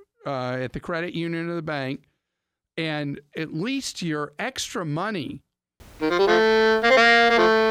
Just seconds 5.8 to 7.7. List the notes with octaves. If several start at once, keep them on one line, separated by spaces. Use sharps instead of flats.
D#3
F3
G3
F3 A3
A#3
C4
A#3
A#3
F3 A3